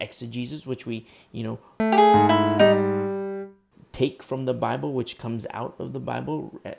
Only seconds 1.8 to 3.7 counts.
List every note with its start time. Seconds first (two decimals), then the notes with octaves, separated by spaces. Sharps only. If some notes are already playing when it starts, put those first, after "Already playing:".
Already playing: A3
1.92 G4
1.98 G#4
2.14 G#2
2.29 E4
2.59 G3 D#4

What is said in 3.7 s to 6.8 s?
take from the Bible, which comes out of the Bible,